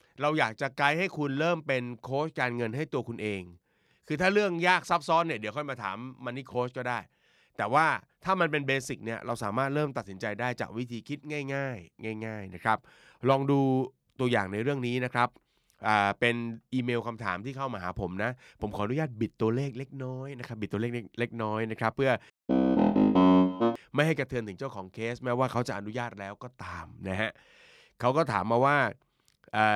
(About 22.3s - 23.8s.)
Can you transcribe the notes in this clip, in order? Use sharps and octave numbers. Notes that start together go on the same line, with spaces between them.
C2
E1
G#1
F#2
A#2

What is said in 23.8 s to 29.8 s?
ไม่ให้กระเทือนถึงเจ้าของเคส แม้ว่าเขาจะอนุญาตแล้วก็ตามนะฮะเขาก็ถามมาว่าอ